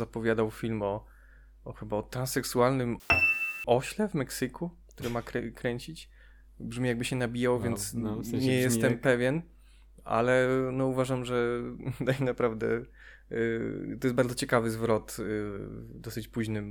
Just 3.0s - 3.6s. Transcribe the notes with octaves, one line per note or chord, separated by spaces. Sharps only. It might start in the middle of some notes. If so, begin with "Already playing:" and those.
E7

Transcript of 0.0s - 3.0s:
zapowiadał film o, o chyba o transseksualnym